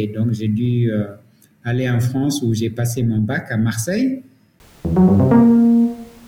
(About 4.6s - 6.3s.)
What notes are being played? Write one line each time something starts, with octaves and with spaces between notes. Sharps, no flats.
E2
F#3
G2
C3
A#3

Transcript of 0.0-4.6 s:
Et donc, j'ai dû euh, aller en France où j'ai passé mon bac à Marseille,